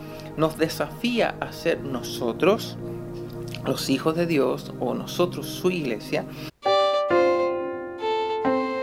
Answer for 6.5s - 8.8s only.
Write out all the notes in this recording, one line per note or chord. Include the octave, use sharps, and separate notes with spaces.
G4 D5
F4 C5
A4
C4 C5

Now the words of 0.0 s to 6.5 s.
nos desafía a ser nosotros los hijos de Dios o nosotros su iglesia,